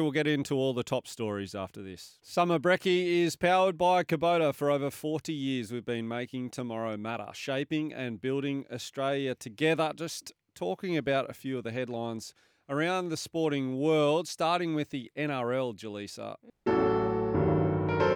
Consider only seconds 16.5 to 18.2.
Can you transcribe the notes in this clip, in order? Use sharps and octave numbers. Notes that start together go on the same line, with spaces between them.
A1 A2 F#3 F#4 A4
G1 G2 D#3 F#3
A#4
F#3 A4 C5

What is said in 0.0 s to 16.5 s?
We'll get into all the top stories after this. Summer Brekkie is powered by Kubota. For over 40 years, we've been making tomorrow matter, shaping and building Australia together. Just talking about a few of the headlines around the sporting world, starting with the NRL, Jelisa.